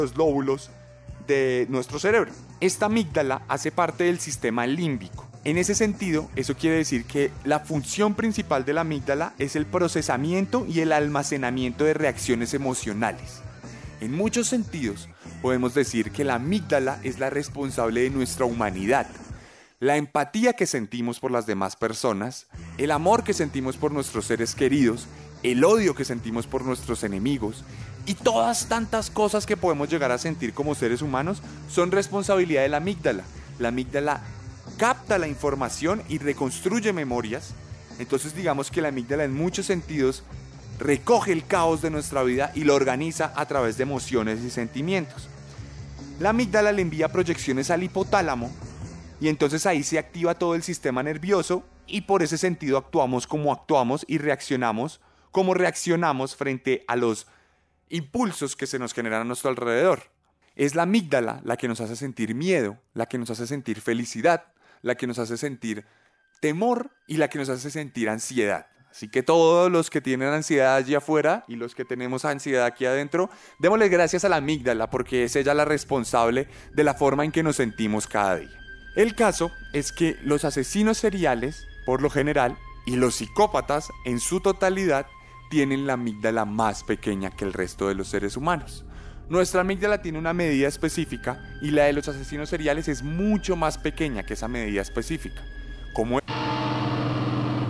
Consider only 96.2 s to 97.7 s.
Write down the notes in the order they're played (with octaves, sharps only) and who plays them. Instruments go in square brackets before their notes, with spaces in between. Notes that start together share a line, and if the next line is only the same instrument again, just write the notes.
[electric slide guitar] G#2 B2 D3 D#4 A#4 A5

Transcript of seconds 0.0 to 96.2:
los lóbulos de nuestro cerebro. Esta amígdala hace parte del sistema límbico. En ese sentido, eso quiere decir que la función principal de la amígdala es el procesamiento y el almacenamiento de reacciones emocionales. En muchos sentidos, podemos decir que la amígdala es la responsable de nuestra humanidad. La empatía que sentimos por las demás personas, el amor que sentimos por nuestros seres queridos, el odio que sentimos por nuestros enemigos y todas tantas cosas que podemos llegar a sentir como seres humanos son responsabilidad de la amígdala. La amígdala capta la información y reconstruye memorias. Entonces digamos que la amígdala en muchos sentidos recoge el caos de nuestra vida y lo organiza a través de emociones y sentimientos. La amígdala le envía proyecciones al hipotálamo y entonces ahí se activa todo el sistema nervioso y por ese sentido actuamos como actuamos y reaccionamos como reaccionamos frente a los impulsos que se nos generan a nuestro alrededor. Es la amígdala la que nos hace sentir miedo, la que nos hace sentir felicidad, la que nos hace sentir temor y la que nos hace sentir ansiedad. Así que todos los que tienen ansiedad allí afuera y los que tenemos ansiedad aquí adentro, démosle gracias a la amígdala porque es ella la responsable de la forma en que nos sentimos cada día. El caso es que los asesinos seriales, por lo general, y los psicópatas en su totalidad, tienen la amígdala más pequeña que el resto de los seres humanos. Nuestra amígdala tiene una medida específica y la de los asesinos seriales es mucho más pequeña que esa medida específica. Como